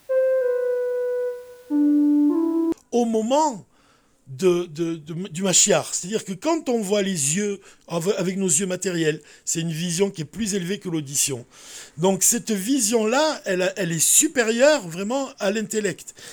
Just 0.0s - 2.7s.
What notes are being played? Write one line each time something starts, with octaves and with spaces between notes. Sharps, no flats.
C5
B4
D4
F4
E4